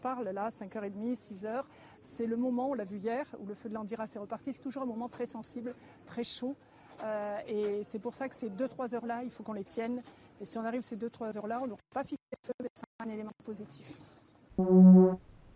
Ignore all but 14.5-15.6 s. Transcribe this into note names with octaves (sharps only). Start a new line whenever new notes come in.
F#3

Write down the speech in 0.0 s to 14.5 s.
parle, là, 5h30, 6h, c'est le moment, on l'a vu hier, où le feu de l'Andira s'est reparti. C'est toujours un moment très sensible, très chaud. Euh, et c'est pour ça que ces 2-3 heures-là, il faut qu'on les tienne. Et si on arrive ces 2-3 heures-là, on n'aura pas fixé le feu, mais c'est un élément positif.